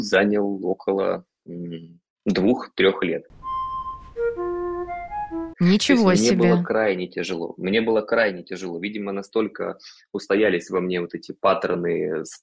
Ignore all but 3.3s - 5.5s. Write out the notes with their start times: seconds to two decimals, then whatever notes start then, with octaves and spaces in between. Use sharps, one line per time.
3.44 C6
4.17 A#4
4.36 F4
4.87 F5
5.10 G#5
5.31 E4